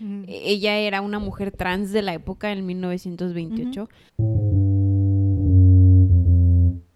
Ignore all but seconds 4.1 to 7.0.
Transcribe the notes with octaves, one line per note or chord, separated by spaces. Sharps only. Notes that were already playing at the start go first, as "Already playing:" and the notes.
A2
G#2
G2
G2
F#2
F2
F2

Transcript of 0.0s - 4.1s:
E- Ella era una mujer trans de la época, en 1928.